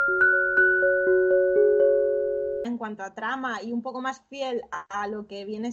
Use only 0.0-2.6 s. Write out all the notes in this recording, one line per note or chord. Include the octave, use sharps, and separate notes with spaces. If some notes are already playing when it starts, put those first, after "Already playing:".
Already playing: C#5 F6
F#4
F#6
C#5
F#4 F#6
C#5
F#4
C#5
G#4
C#5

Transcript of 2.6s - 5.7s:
en cuanto a trama y un poco más fiel a, lo que viene